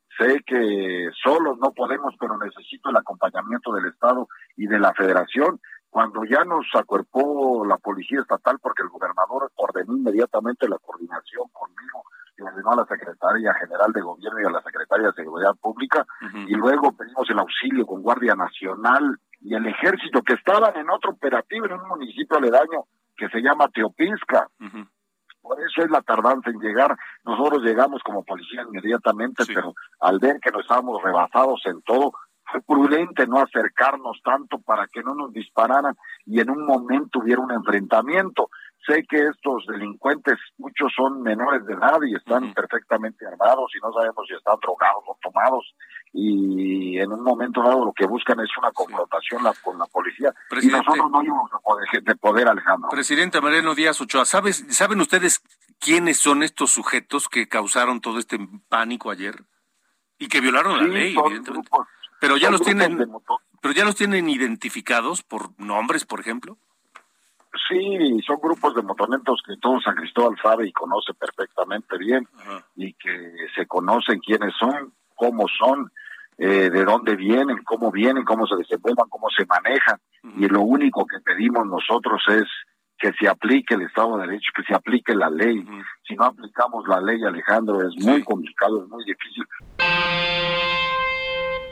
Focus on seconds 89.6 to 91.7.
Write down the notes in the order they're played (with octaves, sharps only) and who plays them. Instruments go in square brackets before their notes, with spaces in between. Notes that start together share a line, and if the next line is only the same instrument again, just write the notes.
[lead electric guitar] C5 A5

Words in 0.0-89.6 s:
Sé que solos no podemos, pero necesito el acompañamiento del Estado y de la Federación. Cuando ya nos acuerpó la Policía Estatal, porque el gobernador ordenó inmediatamente la coordinación conmigo y ordenó a la Secretaria General de Gobierno y a la Secretaria de Seguridad Pública, y luego pedimos el auxilio con Guardia Nacional y el Ejército, que estaban en otro operativo en un municipio aledaño que se llama Teopisca. Por eso es la tardanza en llegar. Nosotros llegamos como policía inmediatamente, pero al ver que nos estábamos rebasados en todo, fue prudente no acercarnos tanto para que no nos dispararan y en un momento hubiera un enfrentamiento. Sé que estos delincuentes, muchos son menores de edad y están perfectamente armados y no sabemos si están drogados o tomados y en un momento dado lo que buscan es una confrontación con la policía y nosotros no íbamos a poder, de poder, Alejandro. Presidente Mariano Díaz Ochoa, ¿sabes, ¿saben ustedes quiénes son estos sujetos que causaron todo este pánico ayer? Y que violaron la ley, evidentemente. pero ya los tienen, pero ya los tienen identificados por nombres, por ejemplo. Sí, son grupos de motonetos que todo San Cristóbal sabe y conoce perfectamente bien y que se conocen quiénes son, cómo son, eh, de dónde vienen, cómo vienen, cómo se desenvuelvan, cómo se manejan. Y lo único que pedimos nosotros es que se aplique el Estado de Derecho, que se aplique la ley. Si no aplicamos la ley, Alejandro, es muy complicado, es muy difícil